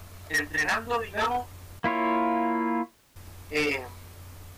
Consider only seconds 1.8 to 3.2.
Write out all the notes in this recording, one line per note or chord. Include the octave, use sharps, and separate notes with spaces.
A#3 E4 F4 C#5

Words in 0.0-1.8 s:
entrenando, digamos,